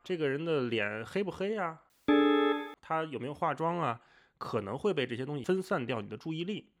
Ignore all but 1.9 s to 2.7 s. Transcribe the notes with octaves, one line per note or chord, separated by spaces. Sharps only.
D4 G#4 A4